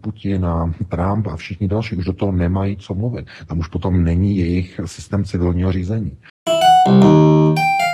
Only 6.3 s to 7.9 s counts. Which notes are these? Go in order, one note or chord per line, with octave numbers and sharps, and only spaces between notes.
E4
F#5
C2
D#2
G5
F5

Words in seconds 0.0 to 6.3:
Putin a Trump a všichni další už do toho nemají co mluvit. Tam už potom není jejich systém civilního řízení.